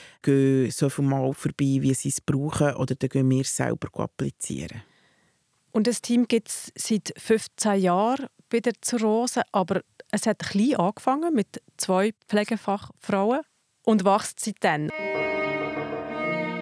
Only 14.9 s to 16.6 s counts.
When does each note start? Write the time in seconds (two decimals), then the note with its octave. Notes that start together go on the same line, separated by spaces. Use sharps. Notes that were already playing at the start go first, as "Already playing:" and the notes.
Already playing: D#4
14.99 G3
15.15 D2
15.30 G3
15.45 D3
15.61 D2
15.77 D2
15.92 D2
16.08 A#3 D#4
16.23 F3
16.39 A#3